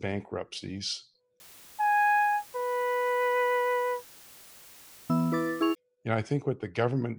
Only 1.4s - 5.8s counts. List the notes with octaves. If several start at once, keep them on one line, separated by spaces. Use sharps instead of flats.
G#5
B4
E3 B3 E6
E4 B4 D6 A6
E4 G#4 C#6 F7